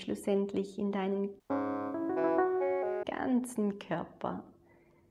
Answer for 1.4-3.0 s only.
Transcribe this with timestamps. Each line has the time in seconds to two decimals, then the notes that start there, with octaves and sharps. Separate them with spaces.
1.50 G#2 C#4
1.94 E4
2.09 F#4
2.16 E3
2.24 E4
2.38 F#4
2.60 C#4
2.83 G#3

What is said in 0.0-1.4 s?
schlussendlich in deinen